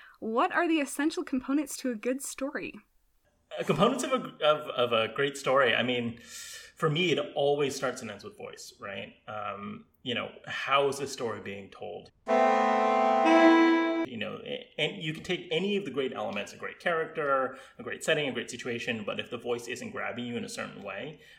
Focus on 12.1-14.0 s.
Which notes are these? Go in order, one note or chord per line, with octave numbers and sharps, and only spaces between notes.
A3 B3 C4
E4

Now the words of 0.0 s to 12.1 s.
What are the essential components to a good story? Uh, components of a, of, of a great story. I mean, for me, it always starts and ends with voice, right? Um, you know, how is this story being told?